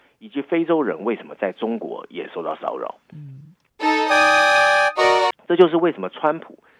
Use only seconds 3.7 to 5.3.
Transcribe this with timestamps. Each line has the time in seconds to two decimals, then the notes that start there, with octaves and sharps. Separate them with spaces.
3.81 D#4 A4
4.10 D5 G5 G#5 D#6
4.98 F#4 A#4 D5 D#5 A#5 C#6